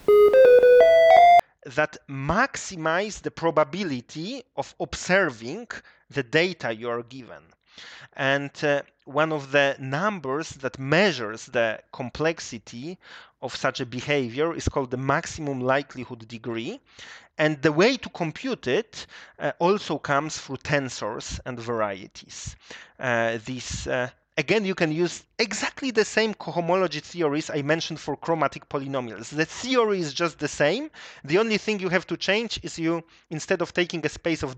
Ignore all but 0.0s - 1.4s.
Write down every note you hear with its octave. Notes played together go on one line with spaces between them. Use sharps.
G#4
C5
B4
B4
E5
F#5
F5